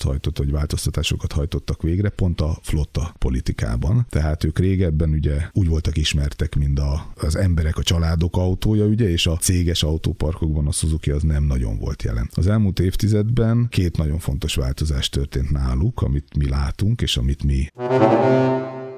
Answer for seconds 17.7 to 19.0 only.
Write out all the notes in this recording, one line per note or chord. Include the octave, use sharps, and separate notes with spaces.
B2
C3
A2
A#2
C3